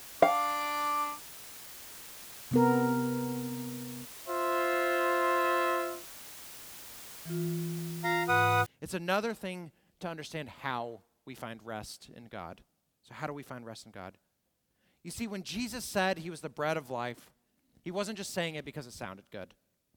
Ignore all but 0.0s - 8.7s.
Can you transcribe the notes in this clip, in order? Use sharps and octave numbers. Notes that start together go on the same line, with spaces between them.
D4 F5 D6
C3 B3 A#4
F4 C5 E5
E3 F4
F4 F5 A#5
G#2 B4 F#5 D#6